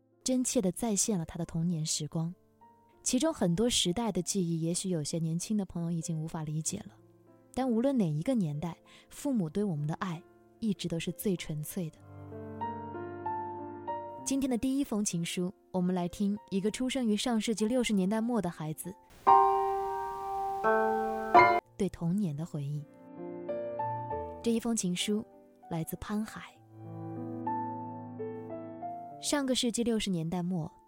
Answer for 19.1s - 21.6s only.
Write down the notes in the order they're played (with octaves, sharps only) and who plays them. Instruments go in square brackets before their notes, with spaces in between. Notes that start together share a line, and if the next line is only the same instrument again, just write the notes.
[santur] G4 [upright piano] A#5 C6
[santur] A3
[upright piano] F4 B5 C7 [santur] D5